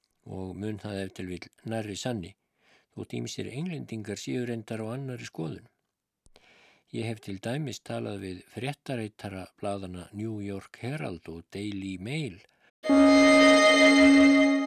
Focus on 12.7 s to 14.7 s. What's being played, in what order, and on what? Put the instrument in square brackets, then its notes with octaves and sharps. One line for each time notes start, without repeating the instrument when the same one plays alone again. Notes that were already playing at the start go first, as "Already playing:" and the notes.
[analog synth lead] C#4 [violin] D#5 C7